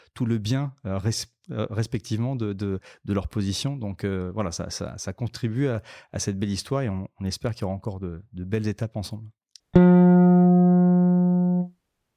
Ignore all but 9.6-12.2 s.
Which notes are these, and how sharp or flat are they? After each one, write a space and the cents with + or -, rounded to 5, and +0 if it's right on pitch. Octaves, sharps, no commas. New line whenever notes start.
F3 +40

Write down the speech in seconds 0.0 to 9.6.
tout le bien respectivement de, de, leur position. Donc voilà, ça, ça, contribue à, cette belle histoire et on, espère qu'il y aura encore de belles étapes ensemble.